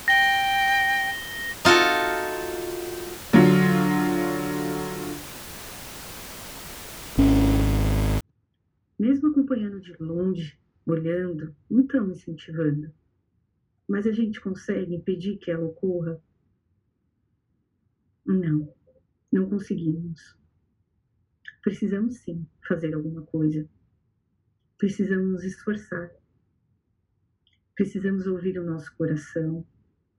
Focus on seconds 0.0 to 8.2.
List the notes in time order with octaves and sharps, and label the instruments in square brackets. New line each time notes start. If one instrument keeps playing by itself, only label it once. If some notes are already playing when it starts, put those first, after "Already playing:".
[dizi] G5 [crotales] A#6 G7
[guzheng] D#4 F4 F#4 A4
[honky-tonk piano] D3 F#3 F4
[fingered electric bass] G#1 C#4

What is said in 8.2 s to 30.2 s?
mesmo acompanhando de longe, olhando, não estão incentivando. Mas a gente consegue impedir que ela ocorra? Não, não conseguimos. Precisamos sim fazer alguma coisa. Precisamos nos esforçar. Precisamos ouvir o nosso coração,